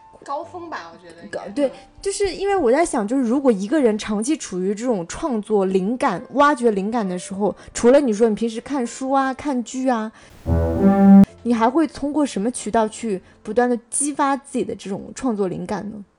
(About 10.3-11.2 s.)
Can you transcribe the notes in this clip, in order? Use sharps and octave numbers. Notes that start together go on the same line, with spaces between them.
E2
G3